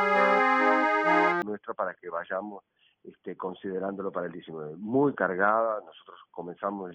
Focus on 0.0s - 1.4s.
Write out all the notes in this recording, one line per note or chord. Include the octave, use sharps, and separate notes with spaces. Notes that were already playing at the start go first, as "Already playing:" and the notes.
Already playing: G3 G#4
C4
D#4
F3 G#4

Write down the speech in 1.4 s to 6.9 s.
nuestra para que vayamos este, considerándolo para el 19. Muy cargada, nosotros comenzamos